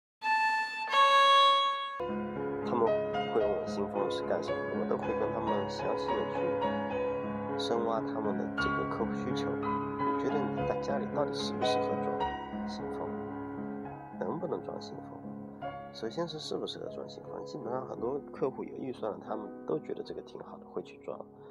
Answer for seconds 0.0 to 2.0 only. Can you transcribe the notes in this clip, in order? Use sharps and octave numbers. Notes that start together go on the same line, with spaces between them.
A5
C#5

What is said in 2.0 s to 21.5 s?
他们。会问我新风是干什么？我都会跟他们详细的去深挖他们的这个客户需求。你觉得你在家里到底适不适合装新风？能不能装新风？首先是适不适合装新风，基本上很多客户有预算了，他们都觉得这个挺好的，会去装。